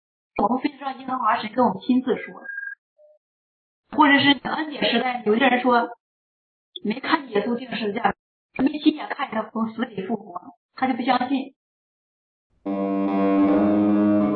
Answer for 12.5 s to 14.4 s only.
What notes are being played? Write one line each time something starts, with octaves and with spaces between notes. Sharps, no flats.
G2
G2
G2
G#2
G#2
D3